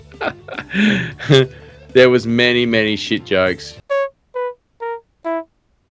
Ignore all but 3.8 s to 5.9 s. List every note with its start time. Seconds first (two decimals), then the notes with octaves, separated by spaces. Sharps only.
3.90 C#5
4.35 B4
4.81 A#4
5.25 E4